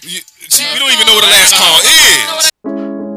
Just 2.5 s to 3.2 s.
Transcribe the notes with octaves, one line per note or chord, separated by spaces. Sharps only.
G#3 C#4 E4
G#3 C#4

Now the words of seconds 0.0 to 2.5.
You, see, we don't even know what the call. last call You know what is.